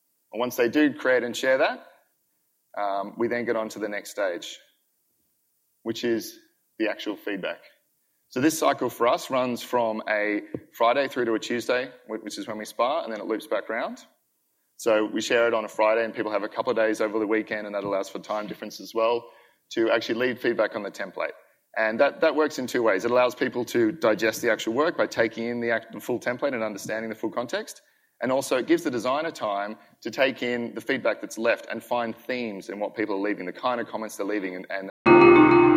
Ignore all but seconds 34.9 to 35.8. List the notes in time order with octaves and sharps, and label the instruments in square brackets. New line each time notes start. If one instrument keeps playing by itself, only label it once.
[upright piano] C#2 C3 D#3 [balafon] F4
[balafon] F4
D#4
F4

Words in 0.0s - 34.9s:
And once they do create and share that, um, we then get on to the next stage, which is the actual feedback. So this cycle for us runs from a Friday through to a Tuesday, which is when we spar, and then it loops back around. So we share it on a Friday, and people have a couple of days over the weekend, and that allows for time difference as well to actually leave feedback on the template. And that, that works in two ways. It allows people to digest the actual work by taking in the, act, the full template and understanding the full context. And also, it gives the designer time to take in the feedback that's left and find themes in what people are leaving, the kind of comments they're leaving, and, and